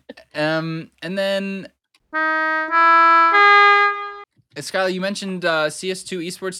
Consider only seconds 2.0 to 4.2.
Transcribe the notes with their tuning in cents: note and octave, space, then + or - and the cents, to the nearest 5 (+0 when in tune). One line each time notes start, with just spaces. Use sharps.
D#4 +20
E4 +15
G#4 -35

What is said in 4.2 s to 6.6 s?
Skyler, you mentioned uh, CS2 esports.